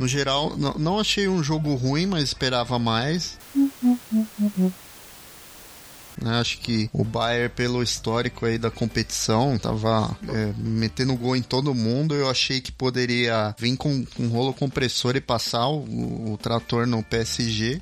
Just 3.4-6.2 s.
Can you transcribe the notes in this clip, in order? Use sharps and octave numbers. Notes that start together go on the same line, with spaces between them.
C#4
B3
A3
G#3
F#3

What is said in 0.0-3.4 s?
No geral, não achei um jogo ruim, mas esperava mais.